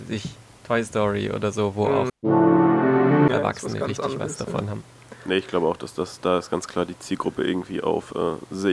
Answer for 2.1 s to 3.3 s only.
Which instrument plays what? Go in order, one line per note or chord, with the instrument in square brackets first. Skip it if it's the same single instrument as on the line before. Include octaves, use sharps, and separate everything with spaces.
[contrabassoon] A2 [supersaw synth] C#3 F3 A3 D4 F#4
[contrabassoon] C3
D3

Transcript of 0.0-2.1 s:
weiß ich, Toy Story oder so, wo mhm, auch